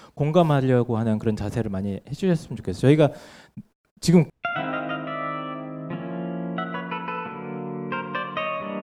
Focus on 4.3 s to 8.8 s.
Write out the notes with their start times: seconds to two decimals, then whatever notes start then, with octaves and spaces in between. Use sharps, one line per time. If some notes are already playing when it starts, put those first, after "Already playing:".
4.45 F5
4.56 D#3 G#3 C4 E4 E5 F#5
4.73 D#5 F5
4.89 D#5 F5
5.07 D5 E5
5.90 F3 A#3 C#4 E4
6.58 E5 F#5
6.74 B4 C#5
6.91 A4 B4
7.08 A4 B4
7.25 D3 F#3 A#3
7.92 A#4 C5
8.15 C5 D5
8.37 C#5 D#5
8.60 E3 G3 A#3 D4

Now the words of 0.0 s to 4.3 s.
공감하려고 하는 그런 자세를 많이 해주셨으면 좋겠어요. 저희가 지금